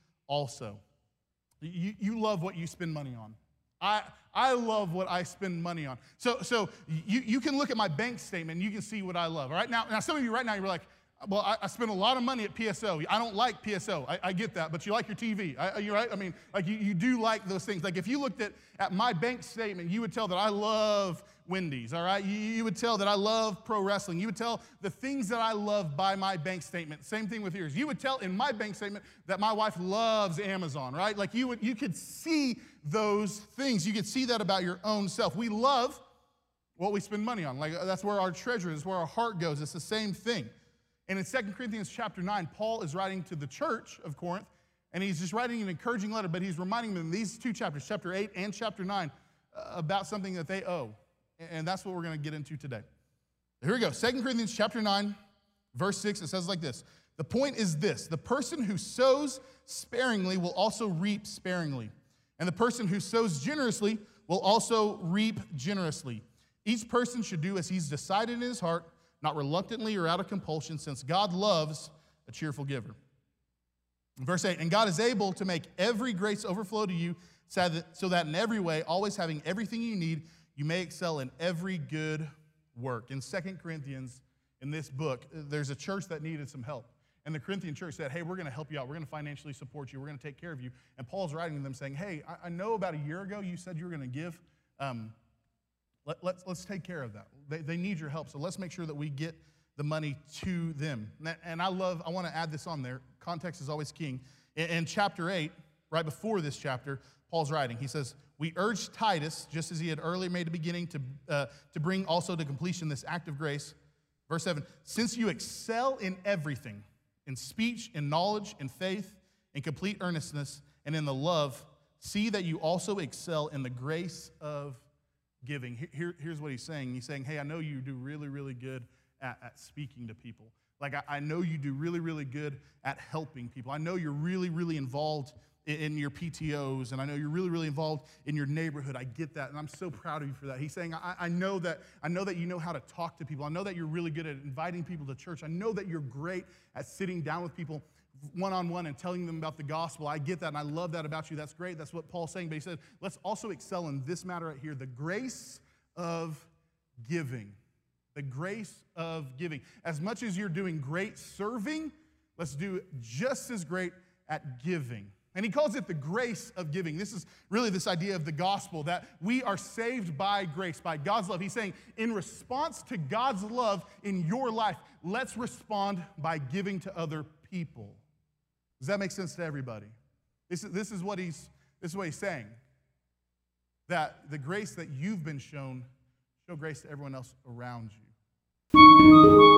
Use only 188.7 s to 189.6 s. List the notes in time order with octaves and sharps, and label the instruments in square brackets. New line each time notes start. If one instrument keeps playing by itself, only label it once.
[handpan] D#4 [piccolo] C#6
[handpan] D#4
[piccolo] D#6
[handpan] G#4
[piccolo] C#6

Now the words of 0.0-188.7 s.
also. You, you love what you spend money on. I, I love what I spend money on. So, so you, you can look at my bank statement you can see what I love. All right, now, now some of you right now, you're like, well, I, I, spend a lot of money at PSO. I don't like PSO. I, I get that, but you like your TV. I, you're right. I mean, like you, you do like those things. Like if you looked at, at my bank statement, you would tell that I love Wendy's. All right, you, you would tell that I love pro wrestling. You would tell the things that I love by my bank statement. Same thing with yours. You would tell in my bank statement that my wife loves Amazon. Right? Like you would, you could see those things. You could see that about your own self. We love what we spend money on. Like that's where our treasure is, where our heart goes. It's the same thing. And in 2 Corinthians chapter 9, Paul is writing to the church of Corinth, and he's just writing an encouraging letter, but he's reminding them in these two chapters, chapter 8 and chapter 9, uh, about something that they owe. And that's what we're going to get into today. Here we go. 2 Corinthians chapter 9, verse 6, it says like this. The point is this the person who sows sparingly will also reap sparingly, and the person who sows generously will also reap generously. Each person should do as he's decided in his heart not reluctantly or out of compulsion, since God loves a cheerful giver. Verse 8, and God is able to make every grace overflow to you, so that in every way, always having everything you need, you may excel in every good work. In Second Corinthians, in this book, there's a church that needed some help. And the Corinthian church said, Hey, we're going to help you out. We're going to financially support you. We're going to take care of you. And Paul's writing to them saying, Hey, I know about a year ago you said you were going to give um, let, us let's, let's take care of that. They, they need your help, so let's make sure that we get the money to them. And I love, I want to add this on there. Context is always king. In, in chapter 8, right before this chapter, Paul's writing. He says, We urge Titus, just as he had earlier made a beginning, to, uh, to bring also to completion this act of grace. Verse 7 Since you excel in everything, in speech, in knowledge, in faith, in complete earnestness, and in the love, see that you also excel in the grace of giving. Here, here's what he's saying He's saying, Hey, I know you do really, really good at, at speaking to people. Like, I, I know you do really, really good at helping people. I know you're really, really involved in your PTOs, and I know you're really, really involved in your neighborhood. I get that, and I'm so proud of you for that. He's saying, I, I, know that I know that you know how to talk to people. I know that you're really good at inviting people to church. I know that you're great at sitting down with people one on one and telling them about the gospel. I get that, and I love that about you. That's great. That's what Paul's saying. But he said, let's also excel in this matter right here the grace of giving. The grace of giving. As much as you're doing great serving, let's do just as great at giving. And he calls it the grace of giving. This is really this idea of the gospel that we are saved by grace, by God's love. He's saying, in response to God's love in your life, let's respond by giving to other people. Does that make sense to everybody? This is, this is, what, he's, this is what he's saying. That the grace that you've been shown, show grace to everyone else around you